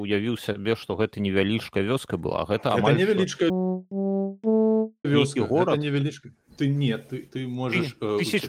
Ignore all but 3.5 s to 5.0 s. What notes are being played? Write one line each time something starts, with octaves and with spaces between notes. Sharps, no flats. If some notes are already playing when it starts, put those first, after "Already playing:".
Already playing: F#3
G3
A3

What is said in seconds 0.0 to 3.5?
ўявіў сябе што гэта невялічкая вёска была гэта невялічкая